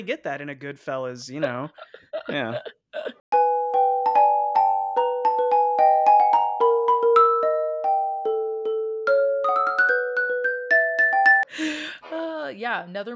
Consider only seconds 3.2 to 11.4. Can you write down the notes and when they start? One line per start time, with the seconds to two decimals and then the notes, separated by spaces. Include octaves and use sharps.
3.32 B4 G#5
3.74 B4 G5
4.06 A5
4.15 D5 G#5
4.55 G5 A5
4.97 B4 A#5
5.25 A5
5.39 B4
5.52 G#5
5.79 D#5 G5
6.07 G#5
6.20 F#5
6.33 A#5
6.60 A#4 B5
6.88 B5
7.03 A#4
7.16 E6
7.43 D#5
7.84 G5
8.25 A4
8.65 A4
9.07 C#5 F6
9.44 F#5 D#6
9.56 E6
9.67 F6
9.79 F#6
9.89 B4 G6
10.17 F#6
10.30 B4
10.44 G6
10.71 E5 A6
10.99 A6
11.13 G5
11.26 A6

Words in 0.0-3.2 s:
get that in a Goodfellas, you know. Yeah.